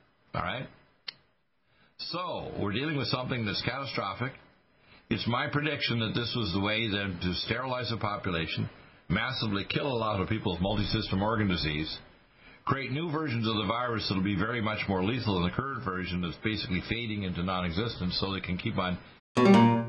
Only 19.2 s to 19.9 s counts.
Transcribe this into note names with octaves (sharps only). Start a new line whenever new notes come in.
B2
G3
A#2